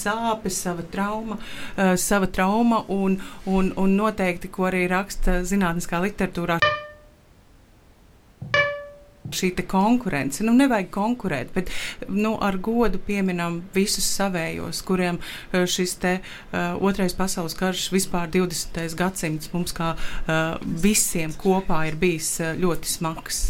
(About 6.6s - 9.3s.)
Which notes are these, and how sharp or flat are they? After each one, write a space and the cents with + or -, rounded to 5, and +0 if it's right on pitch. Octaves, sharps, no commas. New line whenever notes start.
D5 +30
D5 -30